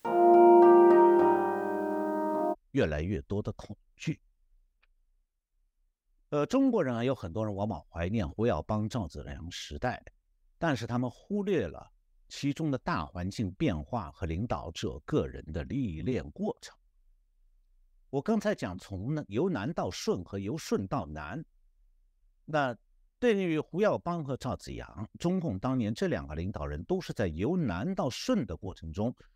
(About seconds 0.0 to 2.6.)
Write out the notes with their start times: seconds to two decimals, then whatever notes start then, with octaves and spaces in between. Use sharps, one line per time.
0.05 A#2 F3 G#3 A#4
0.34 A#4
0.62 G4
0.90 D#4
1.19 G#2 G3 D#4
2.33 C3 F3 G#3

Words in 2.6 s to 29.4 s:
越来越多的恐惧。呃，中国人啊，有很多人往往怀念胡耀邦、赵子阳时代，但是他们忽略了其中的大环境变化和领导者个人的历练过程。我刚才讲从呢由难到顺和由顺到难，那对于胡耀邦和赵子阳，中共当年这两个领导人都是在由难到顺的过程中